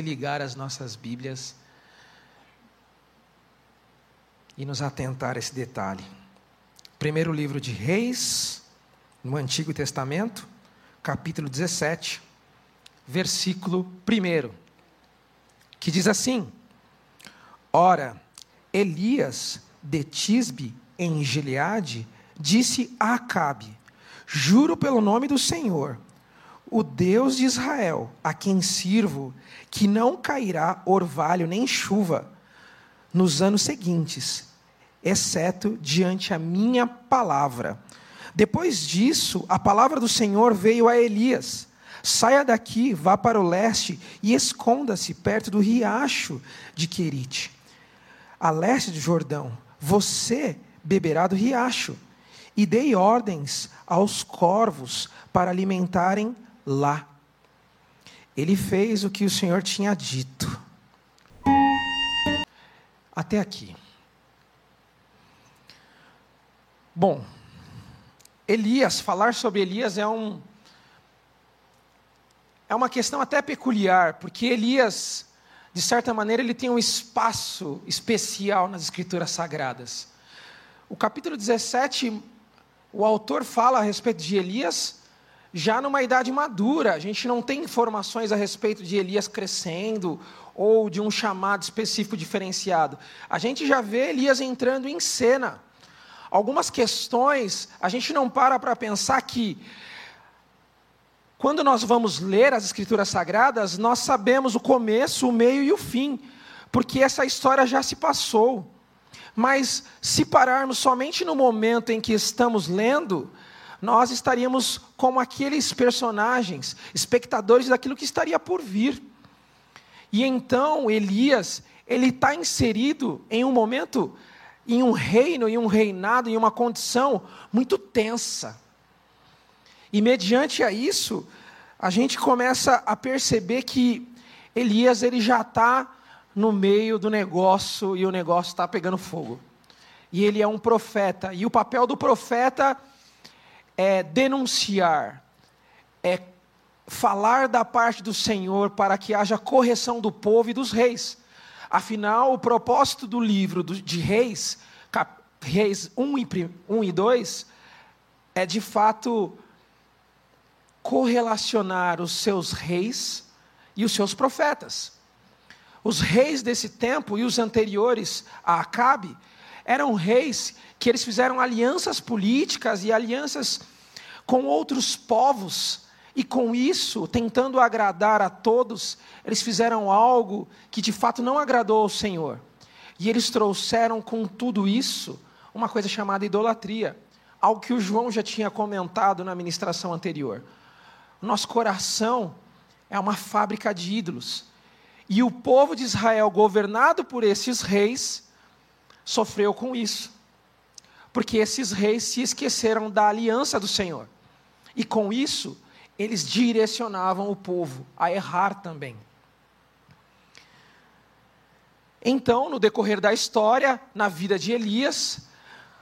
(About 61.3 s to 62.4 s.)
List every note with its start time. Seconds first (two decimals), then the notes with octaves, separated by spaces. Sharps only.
61.46 C#4 A#5
62.26 D4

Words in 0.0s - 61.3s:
e ligar as nossas Bíblias e nos atentar a esse detalhe. Primeiro livro de Reis, no Antigo Testamento, capítulo 17, versículo 1, que diz assim: Ora, Elias de Tisbe, em Gileade, disse a Acabe: Juro pelo nome do Senhor, o Deus de Israel, a quem sirvo, que não cairá orvalho nem chuva nos anos seguintes, exceto diante a minha palavra. Depois disso, a palavra do Senhor veio a Elias Saia daqui, vá para o leste e esconda-se perto do riacho de Querite, a leste do Jordão. Você beberá do riacho. E dei ordens aos corvos para alimentarem lá. Ele fez o que o Senhor tinha dito.